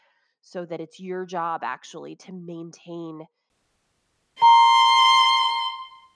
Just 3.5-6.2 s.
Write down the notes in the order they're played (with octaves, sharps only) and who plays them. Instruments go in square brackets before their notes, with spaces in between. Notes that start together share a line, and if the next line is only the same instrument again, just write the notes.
[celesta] A#5 [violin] C6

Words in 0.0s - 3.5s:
So that it's your job actually to maintain